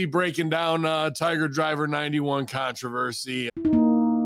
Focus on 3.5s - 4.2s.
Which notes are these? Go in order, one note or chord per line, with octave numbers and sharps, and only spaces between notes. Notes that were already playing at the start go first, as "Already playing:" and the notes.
E4
D#4
A#3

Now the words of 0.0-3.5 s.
breaking down uh, Tiger Driver 91 controversy